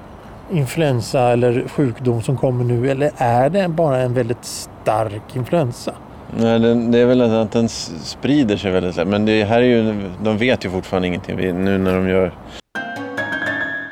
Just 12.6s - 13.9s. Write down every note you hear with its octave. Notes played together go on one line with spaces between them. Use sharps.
A#3 C4 G6
B3 C#4
C#4 D#4 G#6
C#4 D#4 G6
G#6
C#4 D#4 A6
G#6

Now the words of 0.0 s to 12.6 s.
influensa eller sjukdom som kommer nu eller är det bara en väldigt stark influensa? Nej, den, det är väl att den sprider sig väldigt lätt. Men det här är ju, de vet ju fortfarande ingenting nu när de gör,